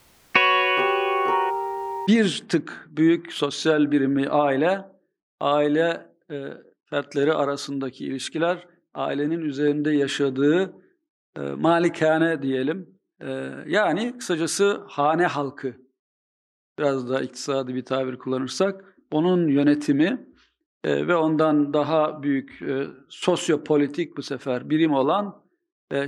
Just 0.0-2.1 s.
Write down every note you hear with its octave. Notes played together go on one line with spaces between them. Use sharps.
F#4 B4 C#5
G4 C#6
A#4 E6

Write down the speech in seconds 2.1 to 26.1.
bir tık büyük sosyal birimi aile, aile e, fertleri arasındaki ilişkiler, ailenin üzerinde yaşadığı e, malikane diyelim. E, yani kısacası hane halkı, biraz da iktisadi bir tabir kullanırsak, onun yönetimi e, ve ondan daha büyük e, sosyopolitik bu sefer birim olan e,